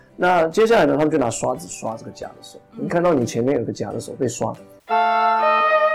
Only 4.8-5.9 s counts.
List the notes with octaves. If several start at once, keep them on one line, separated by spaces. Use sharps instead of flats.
A3 A4 F5 E6
D#5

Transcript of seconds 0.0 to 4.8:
那接下来呢，他们就拿刷子刷这个假的手，你看到你前面有个假的手被刷，